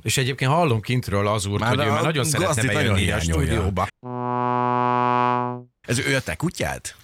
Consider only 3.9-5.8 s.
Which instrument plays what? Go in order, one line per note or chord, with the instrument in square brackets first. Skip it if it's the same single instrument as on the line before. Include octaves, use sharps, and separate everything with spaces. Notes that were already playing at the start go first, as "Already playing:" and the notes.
[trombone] B2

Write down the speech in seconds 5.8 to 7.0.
Ez ő a te kutyád?